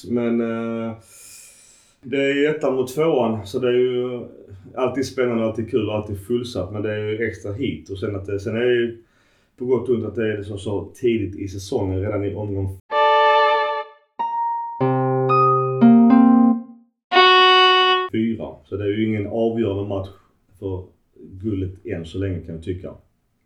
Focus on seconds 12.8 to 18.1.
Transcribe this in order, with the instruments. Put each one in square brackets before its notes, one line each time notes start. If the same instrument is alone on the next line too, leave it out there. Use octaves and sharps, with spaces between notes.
[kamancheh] A4 D5
[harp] A#5
C3
D#6
A#3
C4
[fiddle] F#4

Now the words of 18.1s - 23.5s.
fyra. Så det är ju ingen avgörande match för guldet än så länge kan jag tycka.